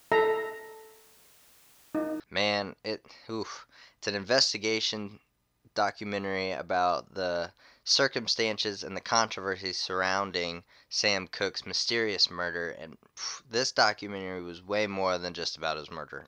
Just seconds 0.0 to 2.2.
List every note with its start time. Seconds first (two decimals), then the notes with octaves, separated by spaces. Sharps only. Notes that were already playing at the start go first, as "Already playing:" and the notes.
0.12 A4 E5 A#5
1.95 D#4